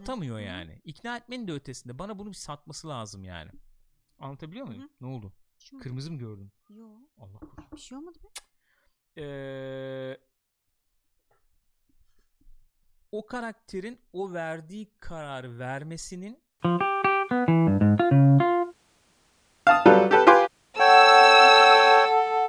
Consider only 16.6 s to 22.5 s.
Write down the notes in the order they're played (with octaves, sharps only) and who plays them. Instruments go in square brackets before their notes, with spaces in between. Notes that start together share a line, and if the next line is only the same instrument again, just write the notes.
[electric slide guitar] F3
G4
G4
B3
E3
G2
G#2
F4
C#3
F4
[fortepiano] F5 A5 D#6
F#3 G3 F4 A4 B4
G4 A4 B4
F4 G4 B4 G#5 C6 D6
[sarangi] A4 [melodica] C#5 G5 [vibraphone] F#5 [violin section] E6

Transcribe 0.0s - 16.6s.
satamıyor Hı hı. yani. İkna etmenin de ötesinde bana bunu bir satması lazım yani. Anlatabiliyor muyum? Hı. Ne oldu? Şimdi- Kırmızı mı gördün? Yo Allah korusun. bir şey olmadı be. Ee, o karakterin o verdiği kararı vermesinin